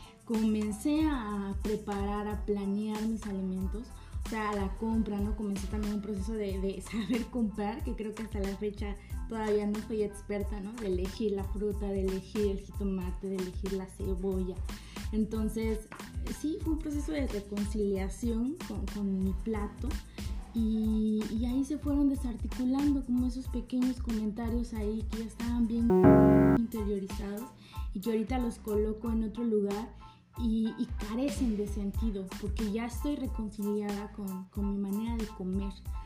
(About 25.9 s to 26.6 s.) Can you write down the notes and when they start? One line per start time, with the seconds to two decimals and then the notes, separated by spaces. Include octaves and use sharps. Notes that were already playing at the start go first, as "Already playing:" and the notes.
Already playing: F#3
26.04 C#2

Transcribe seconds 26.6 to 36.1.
interiorizados y que ahorita los coloco en otro lugar y, carecen de sentido porque ya estoy reconciliada con, con, mi manera de comer.